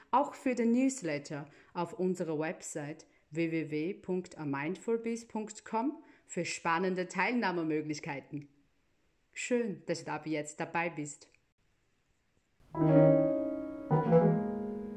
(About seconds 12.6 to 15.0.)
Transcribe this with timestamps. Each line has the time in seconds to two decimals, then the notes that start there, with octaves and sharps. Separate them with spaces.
12.74 D#3 E4
12.81 D#4
12.89 C#4
12.96 D#4
13.91 D#3 B3
14.06 A#3
14.11 E3
14.21 G#3